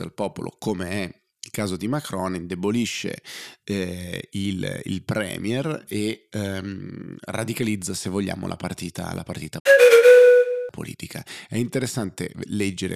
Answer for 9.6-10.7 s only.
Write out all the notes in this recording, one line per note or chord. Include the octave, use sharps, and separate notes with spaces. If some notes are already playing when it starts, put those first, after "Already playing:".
C#5
B4
A#4
B4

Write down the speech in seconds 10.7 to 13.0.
politica. È interessante leggere